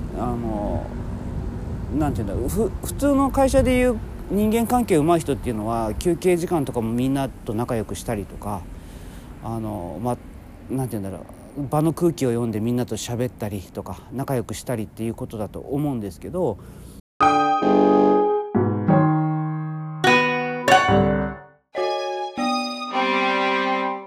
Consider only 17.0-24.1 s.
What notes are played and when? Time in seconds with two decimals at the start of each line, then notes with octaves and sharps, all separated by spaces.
17.21 D3 G5 D#6
17.61 G1 G#4
18.55 G#2 B2
18.88 D#3 C#5 C6
20.04 B3 F#4
20.68 C#5 F#5 C#6 A6
20.88 C2 D3
21.75 F#4 C#5 D#5 G#5
22.38 B3 D5 D#6
22.93 G3 C4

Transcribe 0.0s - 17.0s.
あのなんていうんだろうふ普通の会社でいう人間関係うまい人っていうのは休憩時間とかもみんなと仲良くしたりとかあのまなんていうんだろう場の空気を読んでみんなと喋ったりとか仲良くしたりっていうことだと思うんですけど